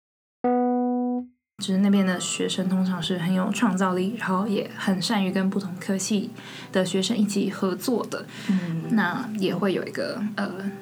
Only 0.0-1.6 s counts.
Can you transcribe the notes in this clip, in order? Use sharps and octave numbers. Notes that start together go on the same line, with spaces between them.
B3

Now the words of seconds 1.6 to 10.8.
就是那边的学生通常是很有创造力，然后也很善于跟不同科系的学生一起合作的。嗯，那也会有一个呃